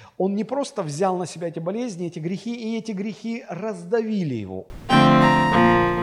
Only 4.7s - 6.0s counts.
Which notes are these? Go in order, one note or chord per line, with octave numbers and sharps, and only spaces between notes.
D3 F3 A3 C4 G5
A#5
A#2 F3 A#3